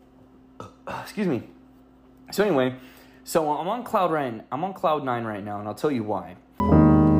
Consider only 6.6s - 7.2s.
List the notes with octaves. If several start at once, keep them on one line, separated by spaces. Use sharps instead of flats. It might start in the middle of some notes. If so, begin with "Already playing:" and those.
Already playing: E1 B5
D#2 D#3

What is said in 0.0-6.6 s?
Excuse me. So anyway, so I'm on cloud right. I'm on cloud nine right now, and I'll tell you why.